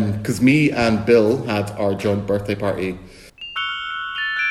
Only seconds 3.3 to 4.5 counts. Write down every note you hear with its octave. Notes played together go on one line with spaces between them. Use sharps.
E7 F7
C#6 E6 F#6 C#7 F7 G7
F6 F#7
C#7 G7
A6 D#7 F7 G7
F#6 G#6 D7 E7